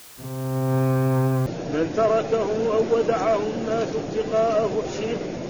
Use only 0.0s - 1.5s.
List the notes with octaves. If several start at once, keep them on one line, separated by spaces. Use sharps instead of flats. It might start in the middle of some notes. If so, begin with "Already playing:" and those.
C3